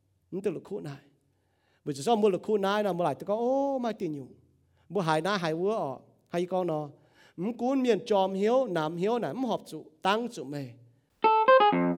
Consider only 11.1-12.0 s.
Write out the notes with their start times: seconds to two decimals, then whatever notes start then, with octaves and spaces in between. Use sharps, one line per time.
11.24 A4
11.48 C5
11.60 G#4
11.72 F2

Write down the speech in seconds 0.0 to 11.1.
nó từ lực khu này bởi sao mua lực khu này là mua lại tôi có ô mai tiền nhung mua hải na hải vua ở hay con nó mắm cuốn miền tròm hiếu nam hiếu này mắm họp trụ tăng trụ mê